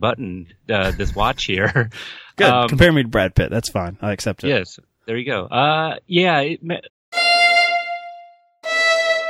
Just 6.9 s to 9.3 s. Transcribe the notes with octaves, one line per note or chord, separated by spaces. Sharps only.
F5
E5